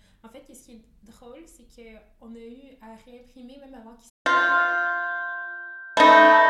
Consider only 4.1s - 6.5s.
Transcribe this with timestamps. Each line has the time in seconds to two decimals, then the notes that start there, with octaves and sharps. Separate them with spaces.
4.26 F4 G6
5.97 A3 D#4 B5 G6 A#6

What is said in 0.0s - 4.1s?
en fait, ce qui est drôle, c'est qu'on a eu à réimprimer même avant qu'il